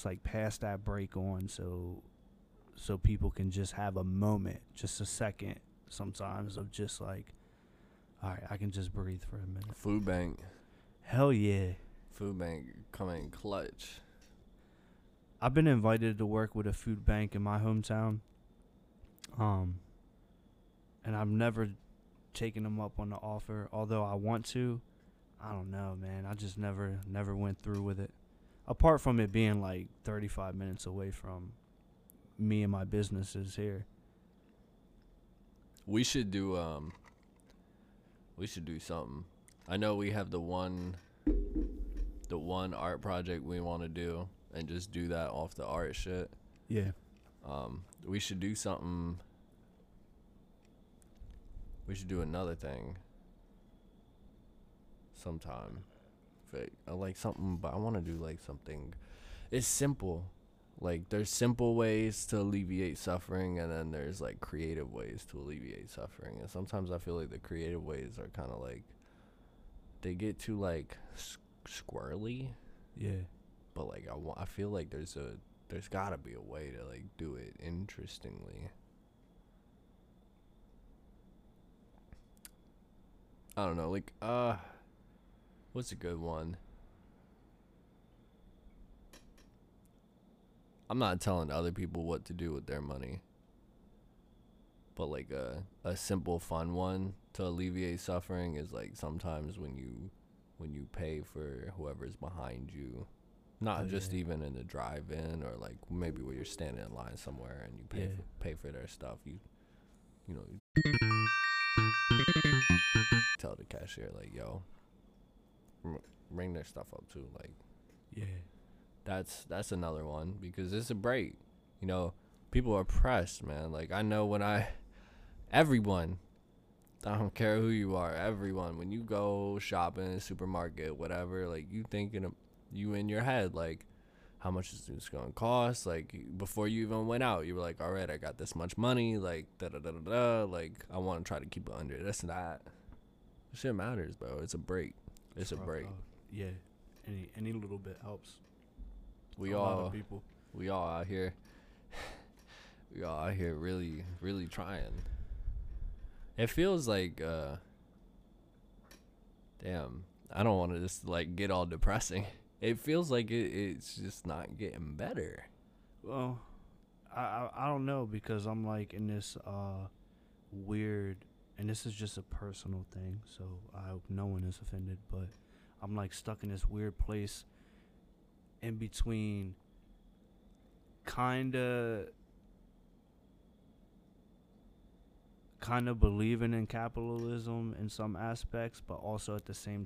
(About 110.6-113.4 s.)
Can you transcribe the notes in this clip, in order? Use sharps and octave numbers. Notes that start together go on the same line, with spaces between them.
D#3 A#6
D3
A#2 D7
A2
D6
G6
A#6
D7
A2 D6
G6
A#2 G7
C3
F3 A6
D#3
D3 A6
C3
D#7
F2
G7
A2 A6
A#2 A6